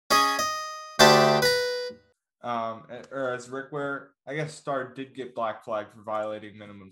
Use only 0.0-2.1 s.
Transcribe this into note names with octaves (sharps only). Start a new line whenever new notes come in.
C#4 G#4 D#5
D#5
D2 D4 G4 C5 E5 A5
B4 A#5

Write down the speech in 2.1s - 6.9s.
um, or as Rick Ware, I guess Starr did get black flag for violating minimum